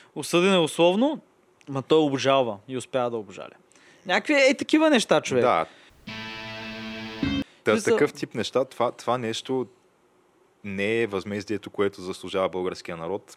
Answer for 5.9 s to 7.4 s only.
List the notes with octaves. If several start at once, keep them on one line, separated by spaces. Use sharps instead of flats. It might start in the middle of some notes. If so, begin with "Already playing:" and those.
A3 E4
C#2 F#2 D3 C#4 C5